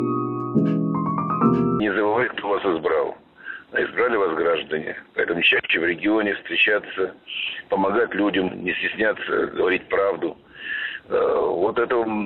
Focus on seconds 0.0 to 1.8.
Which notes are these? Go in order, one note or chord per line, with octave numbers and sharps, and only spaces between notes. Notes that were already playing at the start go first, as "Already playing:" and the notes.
Already playing: B2 G3 A#3 D4 F4 C#6 D#6
E3 G#3 C#4
C6
C#6
D6
D#6
E2 C3 F3 A#3 D6 E6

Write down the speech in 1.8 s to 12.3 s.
не забывать, кто вас избрал избрали вас граждане. Поэтому чаще в регионе встречаться, помогать людям, не стесняться, говорить правду. Э, вот этого